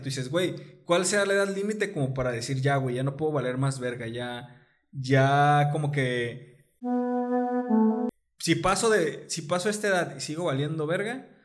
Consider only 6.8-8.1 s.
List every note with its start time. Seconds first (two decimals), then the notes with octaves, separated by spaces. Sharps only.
6.82 B3
7.68 A3
7.91 B3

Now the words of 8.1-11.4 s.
si paso de, si paso esta edad y sigo valiendo verga,